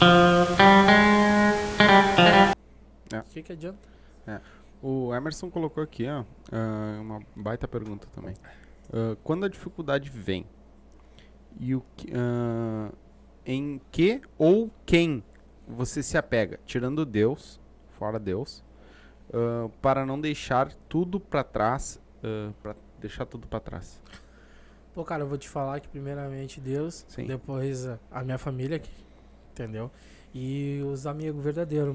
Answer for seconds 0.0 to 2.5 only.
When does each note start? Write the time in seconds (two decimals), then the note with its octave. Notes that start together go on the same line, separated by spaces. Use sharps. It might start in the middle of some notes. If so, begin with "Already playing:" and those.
0.02 F3
0.60 G3
0.88 G#3
1.80 G#3
1.89 G3
2.18 F3
2.26 G#3
2.33 G3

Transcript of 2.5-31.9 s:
É. O que que adianta? O Emerson colocou aqui, ó, ah, uma baita pergunta também. Ah, quando a dificuldade vem, e o que, ah, em que ou quem você se apega, tirando Deus, fora Deus, ah, para não deixar tudo pra trás, para deixar tudo pra trás. Pô, cara, eu vou te falar que primeiramente Deus, Sim. depois a, minha família aqui, entendeu? E os amigos verdadeiros,